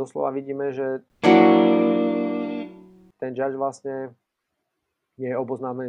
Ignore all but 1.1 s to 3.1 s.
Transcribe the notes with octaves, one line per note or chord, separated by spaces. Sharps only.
F#3 A#3 D4 E4 C#5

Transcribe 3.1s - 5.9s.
ten judge vlastne nie je oboznámený